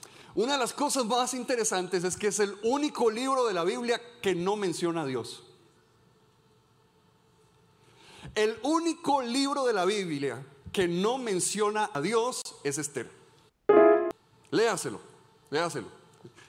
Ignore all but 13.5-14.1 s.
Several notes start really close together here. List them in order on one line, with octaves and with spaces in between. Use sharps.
G#4 F4 E4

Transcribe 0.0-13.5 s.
Una de las cosas más interesantes es que es el único libro de la Biblia que no menciona a Dios. El único libro de la Biblia que no menciona a Dios es Esther.